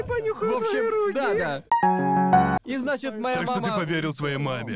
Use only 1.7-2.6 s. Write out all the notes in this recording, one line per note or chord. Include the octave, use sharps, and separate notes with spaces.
A#5
F#3 G#5
C#3
F#3
C#2 F#5